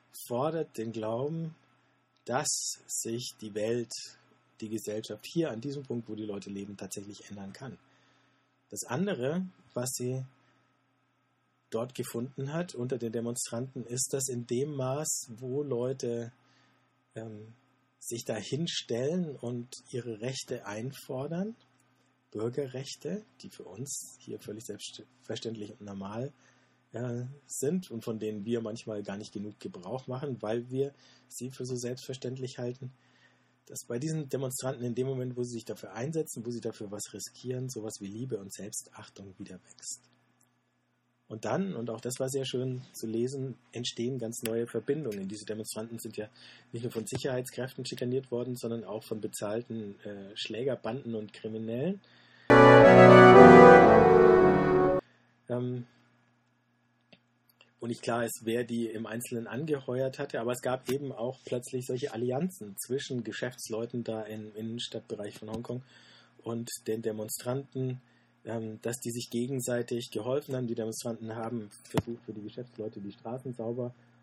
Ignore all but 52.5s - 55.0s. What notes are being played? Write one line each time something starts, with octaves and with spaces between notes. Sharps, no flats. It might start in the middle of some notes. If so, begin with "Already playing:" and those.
Already playing: B2 A3 C#4 B4 D5
B2 F#3 B3 C#5 E5
E5
D5 F#5
F#2 C#3 E3 B3 G4 B4
F#2 E3 A3 F#4
D2 C#3 F#3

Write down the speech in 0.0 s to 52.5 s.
fordert den Glauben, dass sich die Welt, die Gesellschaft hier an diesem Punkt, wo die Leute leben, tatsächlich ändern kann. Das andere, was sie dort gefunden hat unter den Demonstranten, ist, dass in dem Maß, wo Leute ähm, sich da hinstellen und ihre Rechte einfordern, Bürgerrechte, die für uns hier völlig selbstverständlich und normal äh, sind und von denen wir manchmal gar nicht genug Gebrauch machen, weil wir sie für so selbstverständlich halten, dass bei diesen Demonstranten in dem Moment, wo sie sich dafür einsetzen, wo sie dafür was riskieren, sowas wie Liebe und Selbstachtung wieder wächst. Und dann, und auch das war sehr schön zu lesen, entstehen ganz neue Verbindungen. Diese Demonstranten sind ja nicht nur von Sicherheitskräften schikaniert worden, sondern auch von bezahlten äh, Schlägerbanden und Kriminellen.